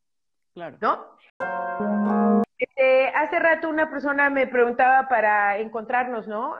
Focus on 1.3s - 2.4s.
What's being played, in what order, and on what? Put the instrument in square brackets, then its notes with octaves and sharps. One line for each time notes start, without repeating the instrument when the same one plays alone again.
[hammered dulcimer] F#3 F4 C5
[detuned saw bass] G#3
[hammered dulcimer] A#3 F#4 G#4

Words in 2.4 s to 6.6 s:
Este, hace rato una persona me preguntaba para encontrarnos, ¿no?